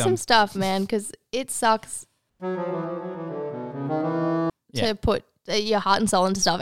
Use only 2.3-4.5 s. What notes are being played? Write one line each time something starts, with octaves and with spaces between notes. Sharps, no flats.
F#3
F3
E3
F3
F#3
E3
D3
B2
C#3
D#3
E3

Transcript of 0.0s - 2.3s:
some stuff, man, because it sucks